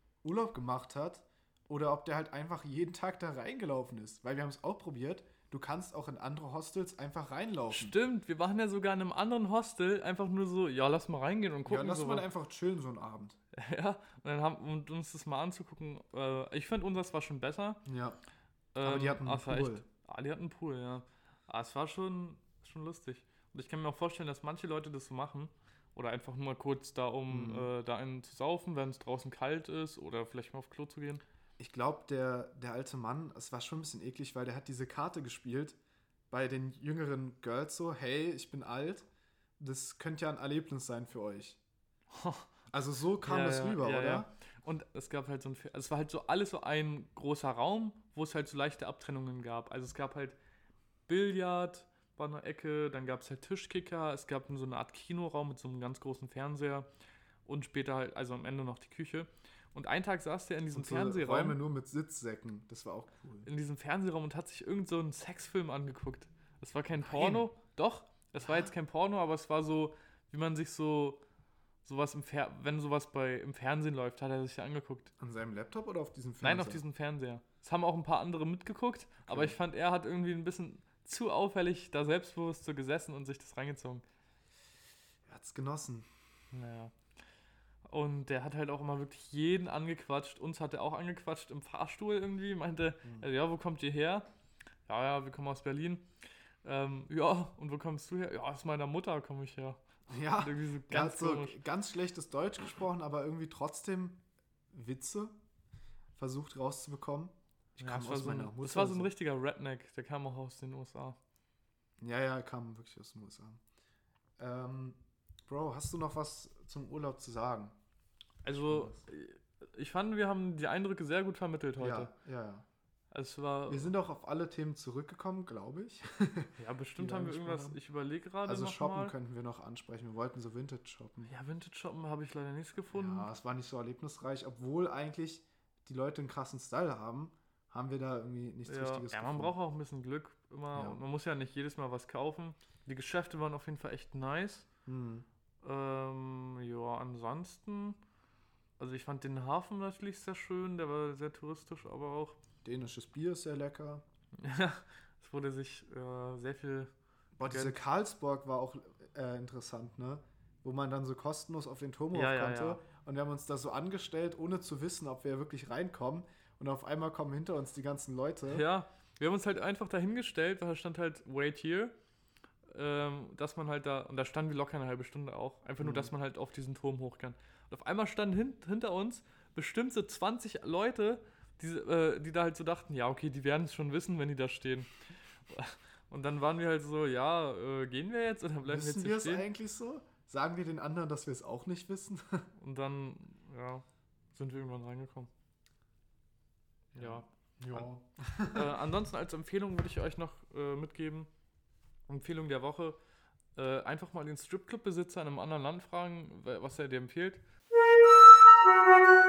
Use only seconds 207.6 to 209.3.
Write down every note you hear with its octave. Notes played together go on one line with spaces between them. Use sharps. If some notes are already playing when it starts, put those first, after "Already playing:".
A#4
E6
A#5
F#4
F#4
F#6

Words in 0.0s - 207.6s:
Urlaub gemacht hat oder ob der halt einfach jeden Tag da reingelaufen ist. Weil wir haben es auch probiert du kannst auch in andere Hostels einfach reinlaufen. Stimmt, wir waren ja sogar in einem anderen Hostel einfach nur so, ja, lass mal reingehen und gucken. Ja, lass so mal einfach chillen so einen Abend. Ja, und dann haben und uns das mal anzugucken. Äh, ich fand unseres war schon besser. Ja. Ähm, Aber die hatten einen Pool. Echt, ah, die hatten einen Pool, ja. Aber es war schon, schon lustig. Und ich kann mir auch vorstellen, dass manche Leute das so machen. Oder einfach nur mal kurz da, um mhm. äh, da einen zu saufen, wenn es draußen kalt ist oder vielleicht mal auf Klo zu gehen ich glaube, der, der alte Mann, es war schon ein bisschen eklig, weil der hat diese Karte gespielt bei den jüngeren Girls so, hey, ich bin alt, das könnte ja ein Erlebnis sein für euch. Also so kam ja, das ja, rüber, ja, oder? Und es gab halt so ein, es war halt so alles so ein großer Raum, wo es halt so leichte Abtrennungen gab. Also es gab halt Billard, war eine Ecke, dann gab es halt Tischkicker, es gab so eine Art Kinoraum mit so einem ganz großen Fernseher und später halt, also am Ende noch die Küche. Und einen Tag saß der in diesem und so Fernsehraum. Räume nur mit Sitzsäcken, das war auch cool. In diesem Fernsehraum und hat sich irgend so einen Sexfilm angeguckt. Das war kein Nein. Porno. Doch, es war jetzt kein Porno, aber es war so, wie man sich so sowas im Fer wenn sowas bei im Fernsehen läuft, hat er sich ja angeguckt. An seinem Laptop oder auf diesem Fernseher? Nein, auf diesem Fernseher. Es haben auch ein paar andere mitgeguckt, okay. aber ich fand, er hat irgendwie ein bisschen zu auffällig da selbstbewusst so gesessen und sich das reingezogen. Er hat's genossen. Naja. Und der hat halt auch immer wirklich jeden angequatscht. Uns hat er auch angequatscht im Fahrstuhl irgendwie. Meinte, mhm. ja, wo kommt ihr her? Ja, ja, wir kommen aus Berlin. Ähm, ja, und wo kommst du her? Ja, aus meiner Mutter komme ich her. Ja, so ganz, so ganz schlechtes Deutsch gesprochen, aber irgendwie trotzdem Witze versucht rauszubekommen. Ich ja, komme aus so meiner Mutter. Das war so ein richtiger Redneck, der kam auch aus den USA. Ja, ja, er kam wirklich aus den USA. Ähm, Bro, hast du noch was zum Urlaub zu sagen? Also, ich fand, wir haben die Eindrücke sehr gut vermittelt heute. Ja, ja, ja. Es war wir sind auch auf alle Themen zurückgekommen, glaube ich. Ja, bestimmt haben wir irgendwas. Ich überlege gerade. Also, shoppen mal. könnten wir noch ansprechen. Wir wollten so Vintage shoppen. Ja, Vintage shoppen habe ich leider nichts gefunden. Ja, es war nicht so erlebnisreich, obwohl eigentlich die Leute einen krassen Style haben, haben wir da irgendwie nichts ja. Richtiges Ja, man braucht auch ein bisschen Glück immer. Ja. Man muss ja nicht jedes Mal was kaufen. Die Geschäfte waren auf jeden Fall echt nice. Hm. Ähm, ja, ansonsten, also ich fand den Hafen natürlich sehr schön, der war sehr touristisch, aber auch. Dänisches Bier ist sehr lecker. Ja, es wurde sich äh, sehr viel. Boah, diese Karlsburg war auch äh, interessant, ne? Wo man dann so kostenlos auf den Turm ja, konnte. Ja, ja. Und wir haben uns da so angestellt, ohne zu wissen, ob wir wirklich reinkommen. Und auf einmal kommen hinter uns die ganzen Leute. Ja, wir haben uns halt einfach dahingestellt, weil da stand halt Wait here ähm, dass man halt da, und da standen wir locker eine halbe Stunde auch, einfach nur, mhm. dass man halt auf diesen Turm hoch kann. Und auf einmal standen hin, hinter uns bestimmt so 20 Leute, die, äh, die da halt so dachten, ja, okay, die werden es schon wissen, wenn die da stehen. Und dann waren wir halt so, ja, äh, gehen wir jetzt oder bleiben Wissen wir wir jetzt es hier stehen? eigentlich so? Sagen wir den anderen, dass wir es auch nicht wissen? Und dann, ja, sind wir irgendwann reingekommen. Ja. Ja. äh, ansonsten als Empfehlung würde ich euch noch äh, mitgeben, Empfehlung der Woche, äh, einfach mal den Stripclub-Besitzer in einem anderen Land fragen, wa- was er dir empfiehlt.